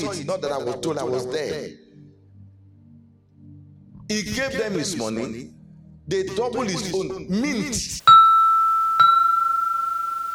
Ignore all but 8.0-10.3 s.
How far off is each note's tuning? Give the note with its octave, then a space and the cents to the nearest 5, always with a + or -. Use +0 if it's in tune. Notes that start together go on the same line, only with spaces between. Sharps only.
E6 +10
E6 +40